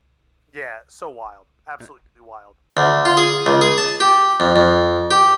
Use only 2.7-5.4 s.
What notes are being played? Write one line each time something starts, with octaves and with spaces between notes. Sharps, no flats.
D2
F4
G#4
C#2
G#4
A5
G4
F2
F2
G4